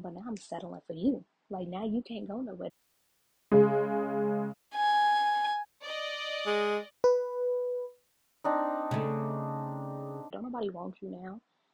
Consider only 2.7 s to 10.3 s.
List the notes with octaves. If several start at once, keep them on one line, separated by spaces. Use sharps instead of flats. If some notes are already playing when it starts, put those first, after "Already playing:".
C#3 G#3
G#5
D5 D#5
G#3
B4
C4 D4 D#4
C#3 A3